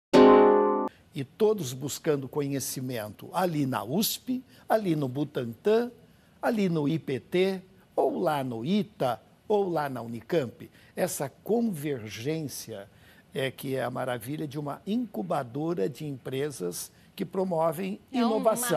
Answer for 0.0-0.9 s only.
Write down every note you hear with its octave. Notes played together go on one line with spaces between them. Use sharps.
G#3 C4 D4 F#4